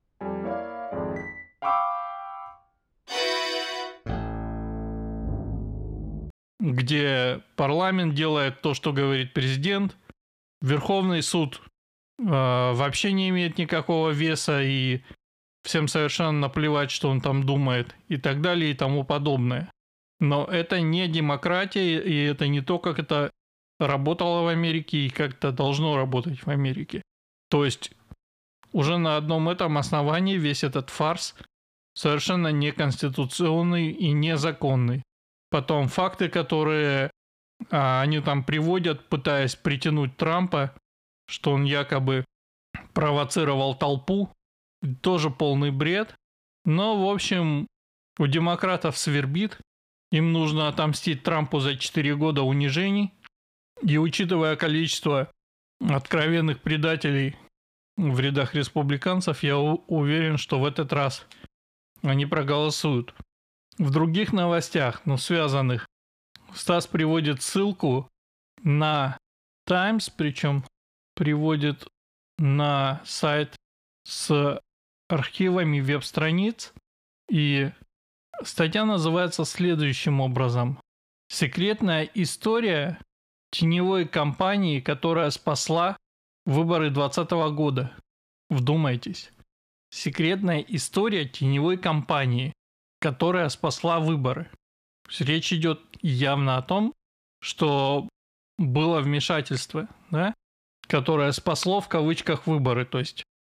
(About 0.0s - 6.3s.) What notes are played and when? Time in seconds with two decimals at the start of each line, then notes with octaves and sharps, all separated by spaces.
0.21 F2 G3 G#5
0.44 A#3 E4 C#5 D5 F5
0.91 G#1 F2 G#3 D5
1.16 B6
1.62 F5 G5 B5 C#6 D6 E6
3.08 E4 F#4 B4 F#5 G6 A6
4.06 A1 A2
5.22 G#1 D2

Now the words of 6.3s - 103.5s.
где парламент делает то, что говорит президент, Верховный суд э, вообще не имеет никакого веса и всем совершенно наплевать, что он там думает и так далее и тому подобное. Но это не демократия, и это не то, как это работало в Америке и как это должно работать в Америке. То есть уже на одном этом основании весь этот фарс совершенно неконституционный и незаконный. Потом факты, которые а, они там приводят, пытаясь притянуть Трампа, что он якобы провоцировал толпу, тоже полный бред. Но, в общем, у демократов свербит. Им нужно отомстить Трампу за 4 года унижений. И учитывая количество откровенных предателей в рядах республиканцев, я уверен, что в этот раз они проголосуют. В других новостях, но связанных, Стас приводит ссылку на Times, причем приводит на сайт с архивами веб-страниц. И статья называется следующим образом. Секретная история теневой компании, которая спасла выборы 2020 года. Вдумайтесь. Секретная история теневой компании, которая спасла выборы. Речь идет явно о том, что было вмешательство, да, которое спасло в кавычках выборы, то есть